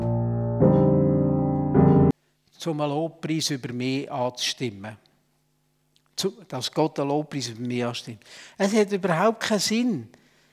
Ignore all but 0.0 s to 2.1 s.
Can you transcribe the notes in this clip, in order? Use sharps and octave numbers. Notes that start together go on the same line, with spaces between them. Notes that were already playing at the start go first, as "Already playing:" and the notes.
Already playing: A#1 A#2 F3
F2 D3 G3 C4 D#4
F#1 F2 D3 G3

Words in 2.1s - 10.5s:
zum Lobpreis über mich anzustimmen. Dass Gott einen Lobpreis über mich anstimmt. Es hat überhaupt keinen Sinn,